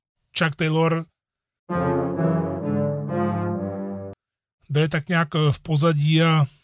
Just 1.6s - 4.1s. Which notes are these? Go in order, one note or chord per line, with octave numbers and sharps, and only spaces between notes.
F2 C#3 F3
F#2 C#3 E3
G#2 D3
G#2 F3
G2